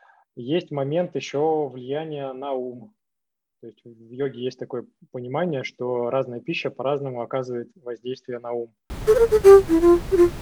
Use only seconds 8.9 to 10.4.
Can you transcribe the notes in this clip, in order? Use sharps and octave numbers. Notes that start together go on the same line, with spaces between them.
A4
C5
A#4
A4
G4
E4
F4
G4
F4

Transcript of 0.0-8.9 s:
Есть момент еще влияния на ум. То есть в йоге есть такое понимание, что разная пища по-разному оказывает воздействие на ум.